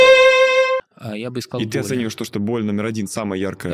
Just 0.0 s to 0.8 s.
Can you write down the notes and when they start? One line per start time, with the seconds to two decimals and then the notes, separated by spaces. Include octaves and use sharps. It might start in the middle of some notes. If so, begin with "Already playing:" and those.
Already playing: C5